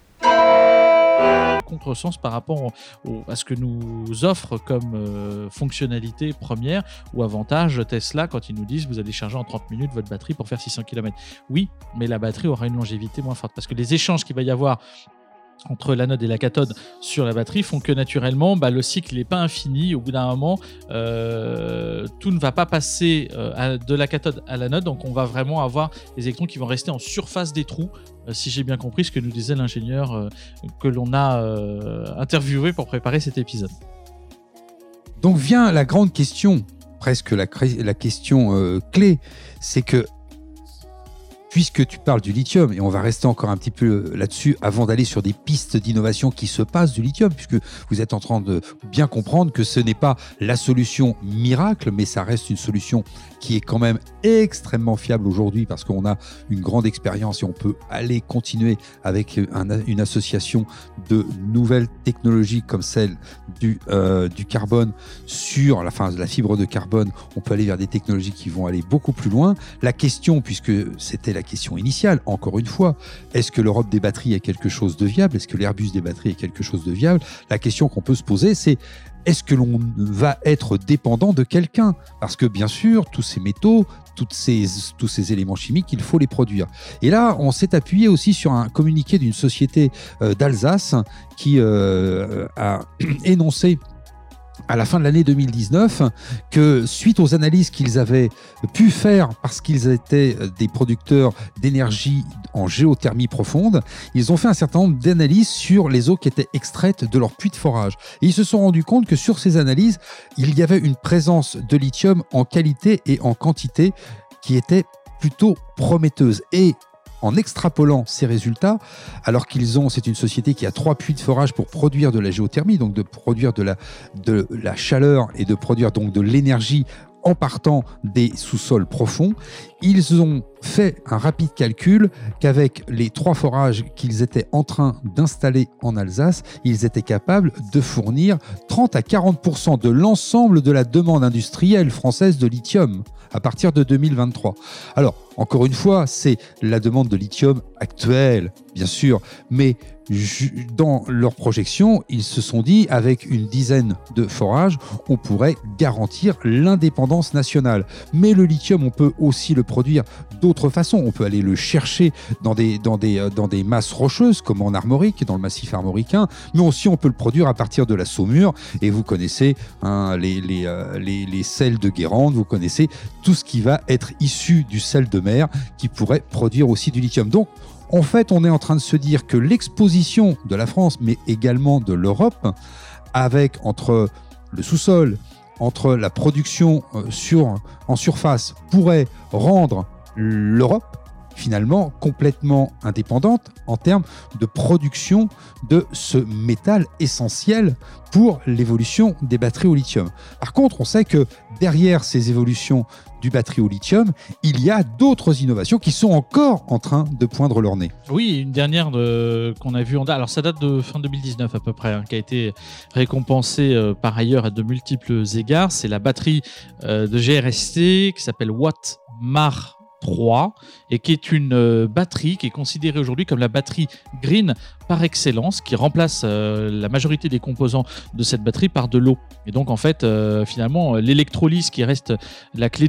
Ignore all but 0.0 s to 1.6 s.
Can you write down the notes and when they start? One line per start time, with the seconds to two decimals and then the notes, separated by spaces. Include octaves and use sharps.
0.23 A#3 E4 C5 A#5 B5
1.17 E2 G4 B4